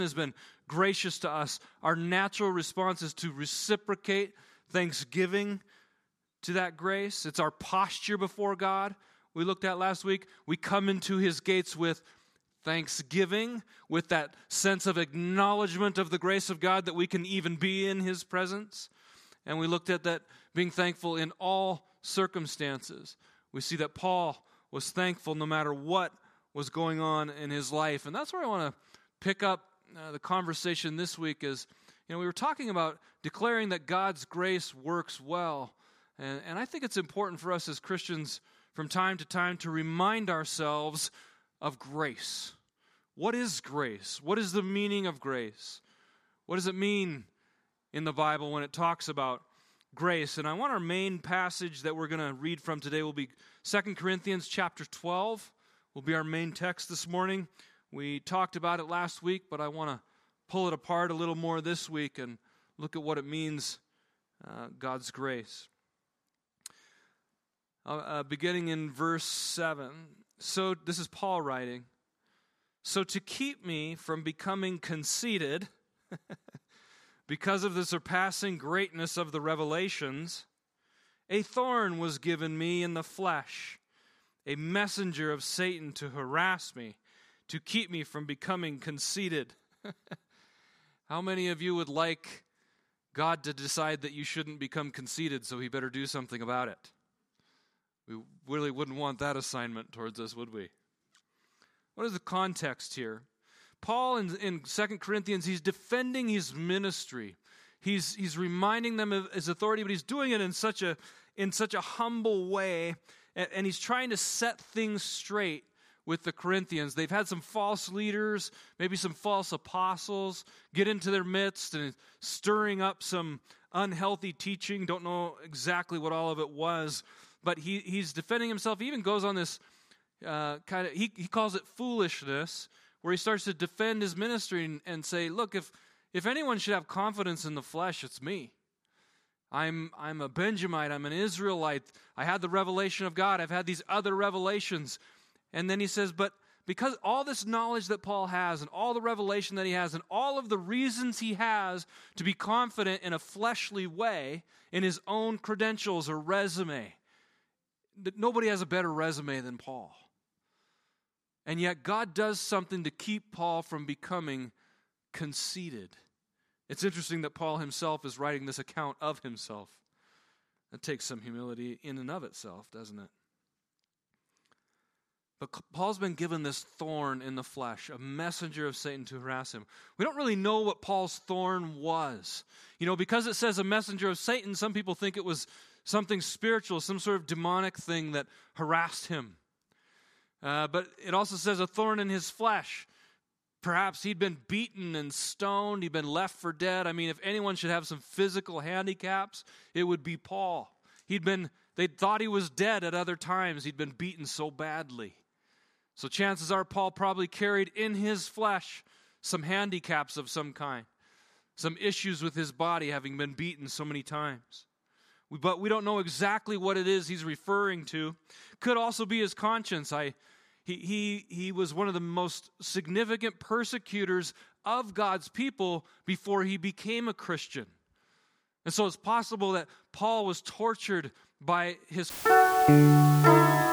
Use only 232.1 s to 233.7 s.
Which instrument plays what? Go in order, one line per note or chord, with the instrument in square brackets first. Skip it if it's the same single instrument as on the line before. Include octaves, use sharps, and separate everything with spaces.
[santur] F#4 A4
[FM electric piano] D3
[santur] D#4 E4 A4